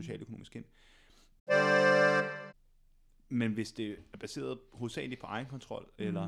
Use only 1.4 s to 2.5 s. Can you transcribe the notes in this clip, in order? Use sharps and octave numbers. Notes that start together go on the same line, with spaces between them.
D3 G3 C5 D5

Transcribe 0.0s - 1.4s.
socialøkonomisk ind.